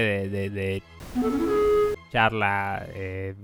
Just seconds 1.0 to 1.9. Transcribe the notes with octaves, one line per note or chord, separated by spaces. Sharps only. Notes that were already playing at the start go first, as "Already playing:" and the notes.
B3
A4
C#4
E4
G#4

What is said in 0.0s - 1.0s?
de, de- de